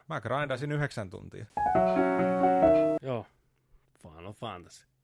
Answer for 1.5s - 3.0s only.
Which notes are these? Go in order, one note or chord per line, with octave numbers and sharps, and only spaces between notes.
G#5
F#5
F#3 E5
C#4 F#4
F#3
C#4 F#4
D#3 E5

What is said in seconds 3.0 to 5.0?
Joo. Final Fantasy.